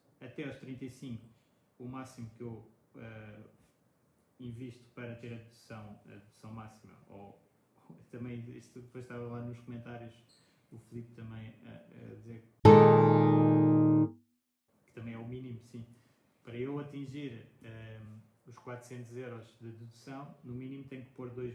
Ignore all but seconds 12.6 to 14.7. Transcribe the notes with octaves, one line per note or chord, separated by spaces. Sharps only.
A#2 D#3 G#3 D#4 A4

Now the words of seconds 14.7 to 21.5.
que também é o mínimo, sim, para eu atingir ehm, os 400 euros de dedução, no mínimo tenho que pôr 2